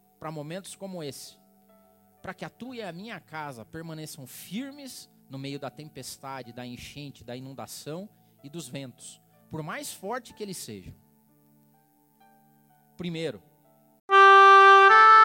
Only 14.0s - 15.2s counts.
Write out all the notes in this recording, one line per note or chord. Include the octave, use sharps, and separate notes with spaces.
G4
A4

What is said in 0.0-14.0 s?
para momentos como esse, para que a tua e a minha casa permaneçam firmes no meio da tempestade, da enchente, da inundação e dos ventos, por mais forte que eles sejam. Primeiro,